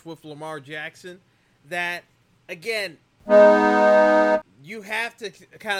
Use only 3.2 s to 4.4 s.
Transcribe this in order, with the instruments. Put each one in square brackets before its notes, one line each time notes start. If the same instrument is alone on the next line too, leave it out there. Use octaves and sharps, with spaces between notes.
[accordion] G#3 B3 D#4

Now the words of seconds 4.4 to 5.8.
you have to kind